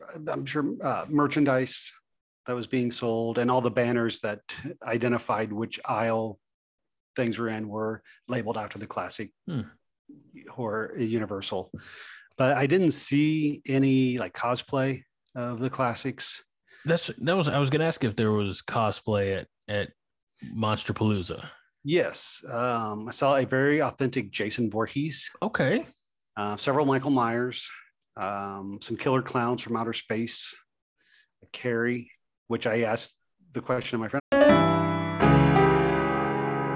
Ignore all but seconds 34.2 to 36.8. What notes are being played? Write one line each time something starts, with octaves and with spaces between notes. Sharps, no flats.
C#4
D4
G2 E3 E4
C#2 C#3 E3
G4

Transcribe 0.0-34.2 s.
I'm sure, uh, merchandise that was being sold, and all the banners that identified which aisle things were in were labeled after the classic Hmm. horror Universal. But I didn't see any like cosplay of the classics. That's that was I was going to ask if there was cosplay at at Monster Palooza. Yes, um, I saw a very authentic Jason Voorhees, Okay. uh, several Michael Myers, um, some killer clowns from outer space, a Carrie, which I asked the question of my friend.